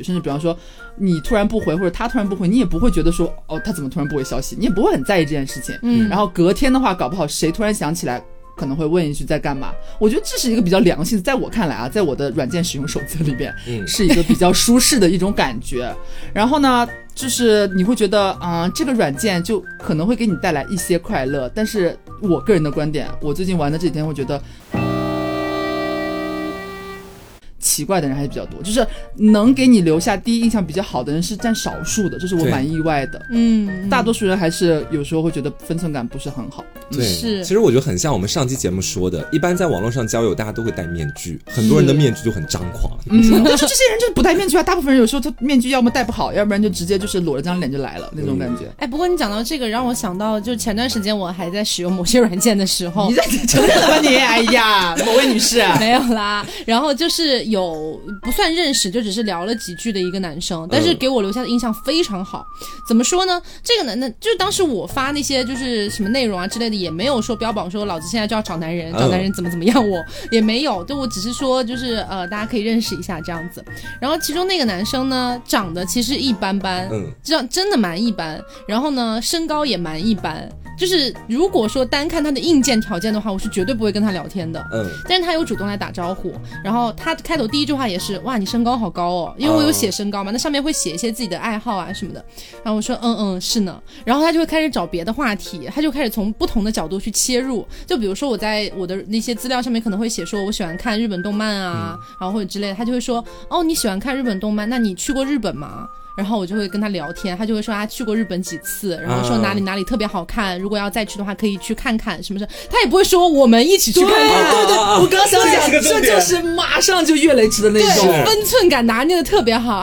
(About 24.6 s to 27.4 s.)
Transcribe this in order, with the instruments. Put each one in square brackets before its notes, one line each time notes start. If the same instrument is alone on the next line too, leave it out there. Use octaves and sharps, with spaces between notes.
[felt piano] B1 E7 [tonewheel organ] D#4 [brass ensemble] F4 D5 E5 [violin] G4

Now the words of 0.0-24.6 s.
甚至比方说你突然不回，或者他突然不回，你也不会觉得说哦他怎么突然不回消息，你也不会很在意这件事情。嗯，然后隔天的话，搞不好谁突然想起来。可能会问一句在干嘛？我觉得这是一个比较良性，在我看来啊，在我的软件使用守则里边，嗯，是一个比较舒适的一种感觉。然后呢，就是你会觉得啊，这个软件就可能会给你带来一些快乐。但是我个人的观点，我最近玩的这几天，会觉得。